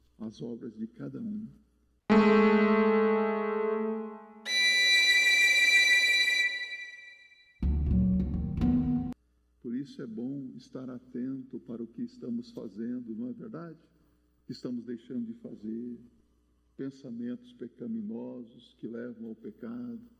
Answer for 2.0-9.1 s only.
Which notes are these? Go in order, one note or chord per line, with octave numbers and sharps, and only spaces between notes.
G#3 A3
B6 D7
D2
A#2 F#3
D2
D#3
D#3 B3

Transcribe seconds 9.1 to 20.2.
Por isso é bom estar atento para o que estamos fazendo, não é verdade? Que estamos deixando de fazer, pensamentos pecaminosos que levam ao pecado